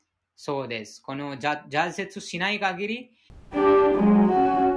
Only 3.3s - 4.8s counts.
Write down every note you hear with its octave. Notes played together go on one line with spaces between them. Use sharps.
D4 G4
F#3 G#3
C#4 F#4